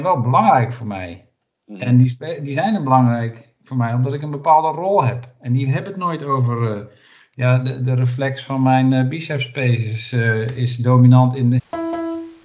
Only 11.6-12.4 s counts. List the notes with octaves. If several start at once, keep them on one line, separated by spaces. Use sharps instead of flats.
E4
E4